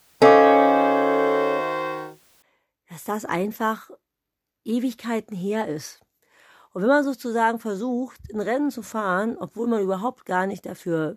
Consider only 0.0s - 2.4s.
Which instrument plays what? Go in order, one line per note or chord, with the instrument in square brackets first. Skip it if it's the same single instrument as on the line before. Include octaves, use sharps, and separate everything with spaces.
[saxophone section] D#3 F#4 C5 [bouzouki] C#4 [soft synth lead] A4 [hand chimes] D#5 F5 D6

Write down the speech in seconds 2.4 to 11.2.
dass das einfach Ewigkeiten her ist. Und wenn man sozusagen versucht, ein Rennen zu fahren, obwohl man überhaupt gar nicht dafür